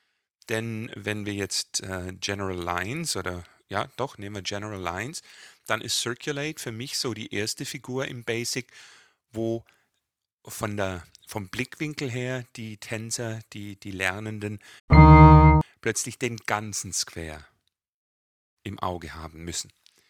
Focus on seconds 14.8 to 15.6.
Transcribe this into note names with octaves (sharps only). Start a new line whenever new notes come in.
D2 D3 D#3 C7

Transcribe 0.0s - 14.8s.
Denn wenn wir jetzt äh, General Lines oder ja, doch, nehmen wir General Lines, dann ist Circulate für mich so die erste Figur im Basic, wo von der, vom Blickwinkel her die Tänzer, die, die Lernenden